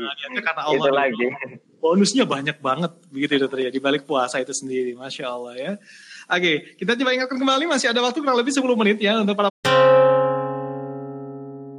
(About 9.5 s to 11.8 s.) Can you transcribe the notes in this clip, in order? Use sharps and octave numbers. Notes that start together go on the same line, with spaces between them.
C#3 C4 C#4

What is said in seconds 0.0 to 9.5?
Nah, karena Itu Allah. lagi. Bonusnya banyak banget begitu ya, dokter ya di balik puasa itu sendiri. Masya Allah ya. Oke, kita coba ingatkan kembali masih ada waktu kurang lebih 10 menit ya untuk para